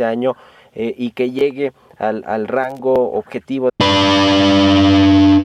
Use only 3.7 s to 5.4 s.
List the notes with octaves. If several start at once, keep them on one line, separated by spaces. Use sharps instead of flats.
D4 B4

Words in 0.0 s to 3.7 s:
año eh, y que llegue al, rango objetivo